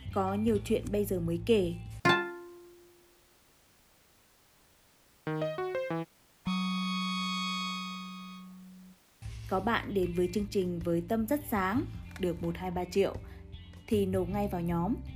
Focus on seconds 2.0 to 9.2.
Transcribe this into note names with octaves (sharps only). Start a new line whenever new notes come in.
F4 A5
D#3
D#5
F#4
C5
E3
F#3 C#6 D#6